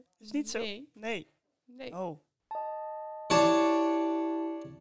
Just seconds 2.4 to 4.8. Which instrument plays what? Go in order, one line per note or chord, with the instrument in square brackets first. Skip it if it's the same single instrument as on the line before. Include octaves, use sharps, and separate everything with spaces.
[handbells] D#5 A5
[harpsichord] D4 C#5 [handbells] E4 G4 A5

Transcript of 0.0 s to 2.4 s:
Is niet zo? Nee. nee. Oh,